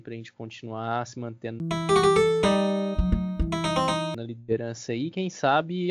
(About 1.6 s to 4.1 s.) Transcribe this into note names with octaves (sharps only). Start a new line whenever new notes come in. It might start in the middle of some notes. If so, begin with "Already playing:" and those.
Already playing: E3
E4
G4
F#4
G4
A4
G3 D#4
F#3
F#3
E3
E4
D#4
C4
D#4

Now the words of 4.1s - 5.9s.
na liderança aí, quem sabe